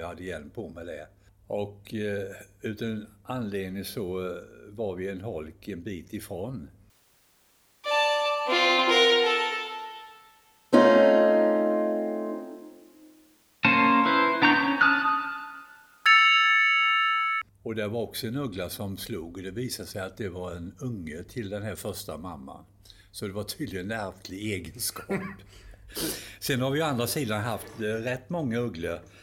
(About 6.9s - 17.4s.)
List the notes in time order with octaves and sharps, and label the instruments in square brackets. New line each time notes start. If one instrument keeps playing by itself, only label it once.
[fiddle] D5 A5
C4 F4
A#4 F#5
A4
[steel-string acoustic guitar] A3 C4 C#4 D#4 F4
[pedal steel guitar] A#3 C#4 A#4 C5 A5
E4 B4 C5
B3 D4 A#5 C#6 G6
C#4
A5 D#6 F6 F#6
[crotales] E6 G#6 A6 C#7 F7